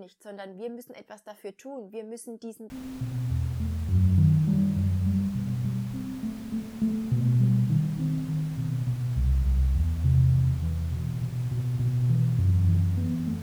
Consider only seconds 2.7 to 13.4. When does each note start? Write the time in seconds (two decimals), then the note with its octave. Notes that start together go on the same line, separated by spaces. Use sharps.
2.72 C4
3.01 B2
3.30 E2
3.60 A3
3.88 F#2
4.18 D#3
4.47 G3
4.76 F#2
5.06 G3
5.35 B2
5.64 G3
5.94 C4
6.23 A3
6.52 A3
6.82 A3
7.11 B2
7.40 G3
7.70 D#3
7.99 C4
8.28 D#3
8.57 B2
8.87 B2
9.16 C2
9.45 C2
9.75 E2
10.04 C3
10.33 E2
10.62 E3
10.92 B2
11.21 B2
11.51 B2
11.79 B2
12.10 E3
12.38 F#2
12.68 E3
12.97 B3
13.27 A3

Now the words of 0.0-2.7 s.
nicht, sondern wir müssen etwas dafür tun. Wir müssen diesen